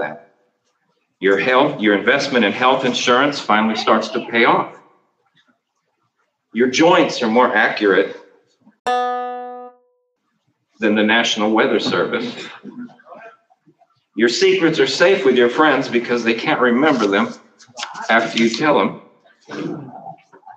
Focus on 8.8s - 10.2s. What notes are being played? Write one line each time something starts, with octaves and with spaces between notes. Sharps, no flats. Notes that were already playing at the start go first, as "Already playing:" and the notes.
B3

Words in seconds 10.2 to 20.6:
than the National Weather Service. Your secrets are safe with your friends because they can't remember them after you tell them.